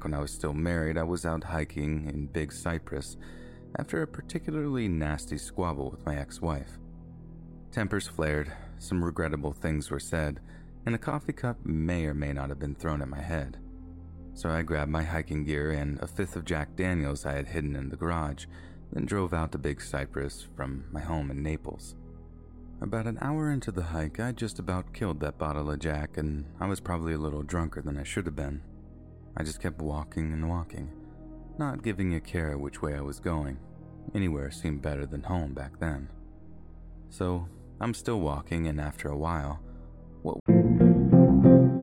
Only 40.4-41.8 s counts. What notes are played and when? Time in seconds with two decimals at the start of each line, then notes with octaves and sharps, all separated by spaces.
40.48 A2 F3 A#3
40.65 A#1
40.80 A2 F3 A#3
40.96 C2
41.12 C3 F3 C4
41.28 C2
41.44 C3 F3 C4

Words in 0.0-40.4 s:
when I was still married, I was out hiking in Big Cypress after a particularly nasty squabble with my ex wife. Tempers flared, some regrettable things were said, and a coffee cup may or may not have been thrown at my head. So I grabbed my hiking gear and a fifth of Jack Daniels I had hidden in the garage, then drove out to Big Cypress from my home in Naples. About an hour into the hike, I just about killed that bottle of Jack, and I was probably a little drunker than I should have been. I just kept walking and walking, not giving a care which way I was going. Anywhere seemed better than home back then. So I'm still walking, and after a while, what